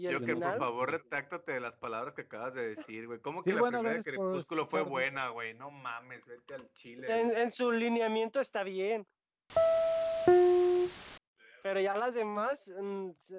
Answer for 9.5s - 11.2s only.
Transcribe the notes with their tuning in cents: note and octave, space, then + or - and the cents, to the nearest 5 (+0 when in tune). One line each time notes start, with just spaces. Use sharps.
E5 -10
F4 +40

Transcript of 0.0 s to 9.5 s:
Yo que por favor retáctate de las palabras que acabas de decir, güey. ¿Cómo que la primera de Crepúsculo fue buena, güey? No mames, vete al chile. En, su lineamiento está bien.